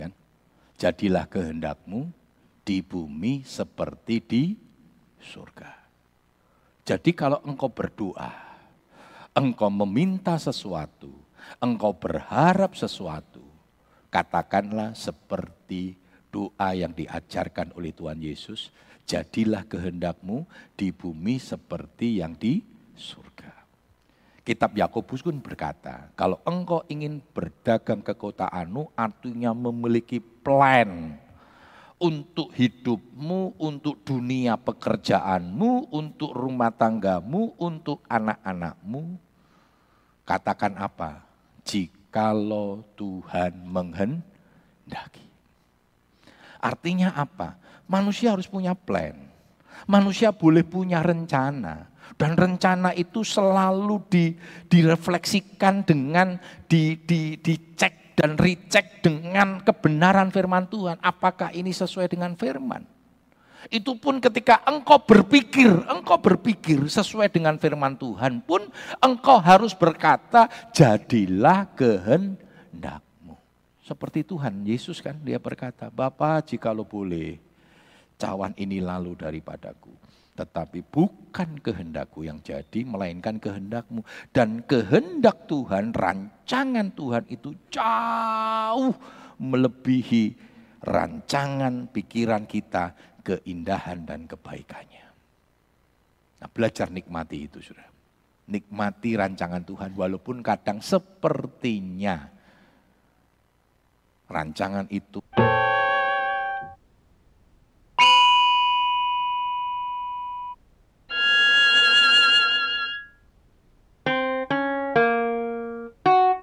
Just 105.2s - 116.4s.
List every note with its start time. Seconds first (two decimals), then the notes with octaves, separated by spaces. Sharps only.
105.38 A#2 A4 C5 C#5 G5 A5
107.99 B5 C#7 D#7 F7 F#7
111.14 F6 G#6
114.06 C4
114.50 C#4
114.96 A#3
116.06 F#4